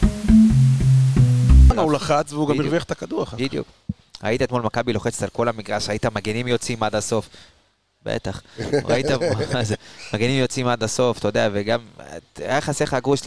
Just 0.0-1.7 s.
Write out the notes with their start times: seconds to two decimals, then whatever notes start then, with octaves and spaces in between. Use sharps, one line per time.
0.02 G#3
0.28 A3
0.50 C3
0.80 C3
1.16 B2
1.49 C2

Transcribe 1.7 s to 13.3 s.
שם הוא לחץ והוא גם. הרוויח את הכדור אחר כך. בדיוק. ראית אתמול מכבי לוחצת על כל המגרש, ראית מגנים יוצאים עד הסוף. בטח. ראית מגנים יוצאים עד הסוף, אתה יודע, וגם, היה חסר לך הגרוש